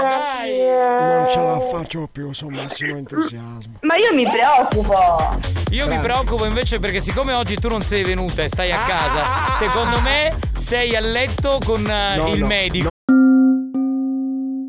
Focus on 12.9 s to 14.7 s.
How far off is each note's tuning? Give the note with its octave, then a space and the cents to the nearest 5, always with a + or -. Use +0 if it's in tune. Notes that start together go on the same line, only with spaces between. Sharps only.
C4 +0
C4 +25